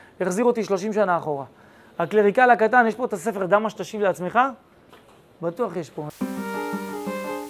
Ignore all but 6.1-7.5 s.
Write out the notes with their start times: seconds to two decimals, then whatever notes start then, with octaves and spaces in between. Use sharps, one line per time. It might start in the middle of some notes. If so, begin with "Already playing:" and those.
6.21 G3 C4
6.37 G3 A#4
6.54 D4 G#4
6.73 G3
6.89 D4 G#4
7.06 G3 C5
7.24 D4 G#4